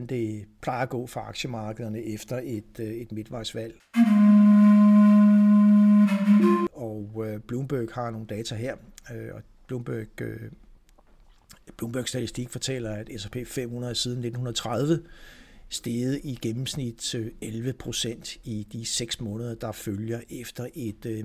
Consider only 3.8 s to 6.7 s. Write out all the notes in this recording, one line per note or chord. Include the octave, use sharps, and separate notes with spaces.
A#3
G#3
G3
G#3
F4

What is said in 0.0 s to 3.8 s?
det plejer at gå for aktiemarkederne efter et, øh, et midtvejsvalg.